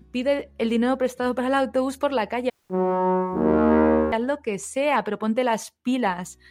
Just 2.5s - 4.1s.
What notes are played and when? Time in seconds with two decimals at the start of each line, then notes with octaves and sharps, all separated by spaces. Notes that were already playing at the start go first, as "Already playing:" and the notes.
2.71 F#3
3.34 D#2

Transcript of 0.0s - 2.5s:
Pide el dinero prestado para el autobús por la calle.